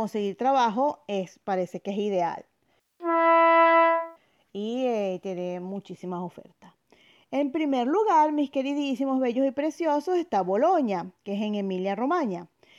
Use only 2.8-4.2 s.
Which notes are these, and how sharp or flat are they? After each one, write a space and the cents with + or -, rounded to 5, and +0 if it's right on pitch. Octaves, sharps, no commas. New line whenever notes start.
E4 +10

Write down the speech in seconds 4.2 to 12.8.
y eh, tiene muchísimas ofertas. En primer lugar, mis queridísimos, bellos y preciosos, está Boloña, que es en Emilia Romagna.